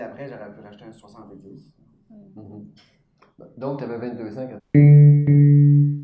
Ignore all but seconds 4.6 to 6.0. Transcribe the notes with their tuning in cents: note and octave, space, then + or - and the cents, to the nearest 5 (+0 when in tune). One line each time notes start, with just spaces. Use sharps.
D3 -10
D3 -30